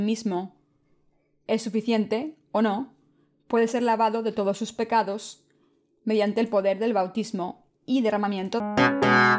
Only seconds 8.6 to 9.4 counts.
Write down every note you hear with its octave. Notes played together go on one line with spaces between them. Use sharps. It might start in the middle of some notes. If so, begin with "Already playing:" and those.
Already playing: G#3
B2 C#4
B2 G#3